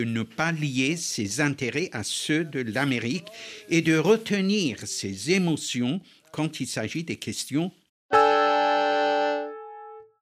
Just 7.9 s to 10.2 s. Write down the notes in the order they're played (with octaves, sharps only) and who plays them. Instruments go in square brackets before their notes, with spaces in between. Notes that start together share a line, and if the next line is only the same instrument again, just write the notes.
[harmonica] D4 G5 [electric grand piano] A4 G#5 E6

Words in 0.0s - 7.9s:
ne pas lier ses intérêts à ceux de l'Amérique et de retenir ses émotions quand il s'agit des questions